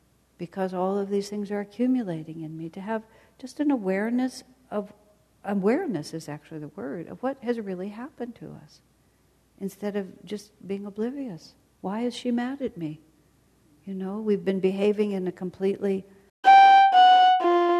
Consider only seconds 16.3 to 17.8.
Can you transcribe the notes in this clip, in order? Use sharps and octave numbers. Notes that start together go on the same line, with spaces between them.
G5
F#5
F4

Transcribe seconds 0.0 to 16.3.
Because all of these things are accumulating in me. To have just an awareness of awareness is actually the word of what has really happened to us instead of just being oblivious. Why is she mad at me? You know, we've been behaving in a completely